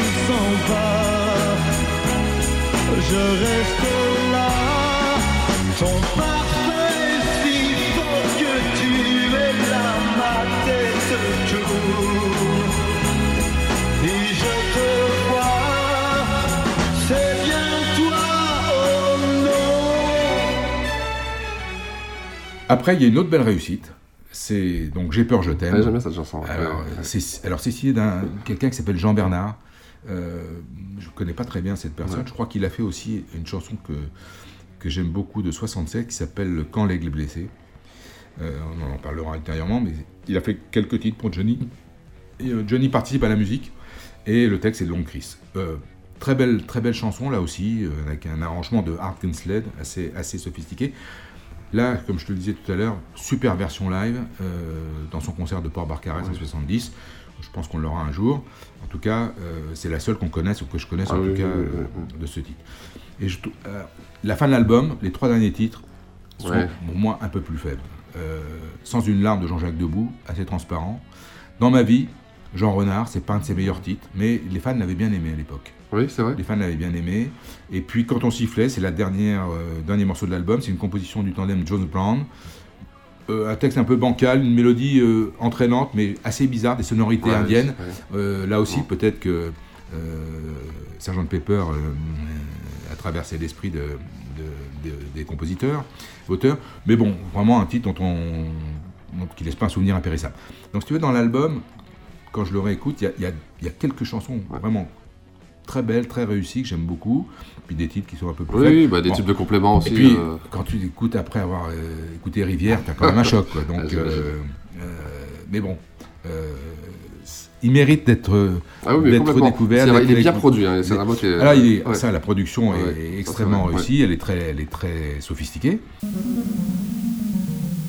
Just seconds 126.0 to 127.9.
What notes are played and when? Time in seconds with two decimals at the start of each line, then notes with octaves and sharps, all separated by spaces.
126.03 G#3
126.13 F#3
126.25 B3
126.36 A#3
126.46 G#3
126.58 F3
126.68 F#3
126.79 G#3
126.89 A#3
127.04 A#3
127.19 G#3
127.33 F#3
127.48 D#3
127.63 F3